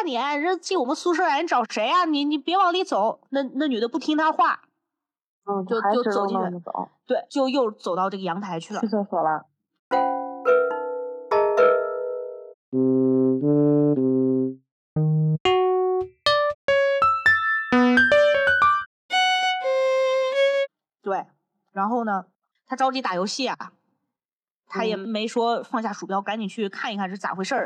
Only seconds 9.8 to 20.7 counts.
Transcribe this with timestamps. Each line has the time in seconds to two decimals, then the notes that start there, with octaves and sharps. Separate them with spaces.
9.91 C#4 F4 C5 F#5 G5
10.45 A#4 B4 E5
10.71 D#4
11.31 G#4 A#4 D#5 E5 A5 A#5
11.57 A#4 B4 D#5 E5 E6
12.74 C3
13.42 D3
13.96 C3
14.96 D#3
15.45 F#4
16.26 D5
16.68 C#5
17.02 E6
17.26 A6
17.72 B3
17.97 G6
18.12 D5
18.34 C#5
18.47 F#6
18.62 D6
19.11 F#5
19.62 C5
20.34 C#5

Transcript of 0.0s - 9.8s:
你这进我们宿舍来，你找谁呀？你你别往里走。”那那女的不听他话。嗯，就就走进去，对，就又走到这个阳台去了，去厕所了。